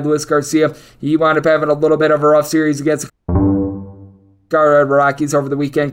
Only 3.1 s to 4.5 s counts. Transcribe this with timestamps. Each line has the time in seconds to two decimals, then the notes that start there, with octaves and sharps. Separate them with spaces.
3.28 F2
3.35 G2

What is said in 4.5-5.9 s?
Colorado Rockies over the weekend.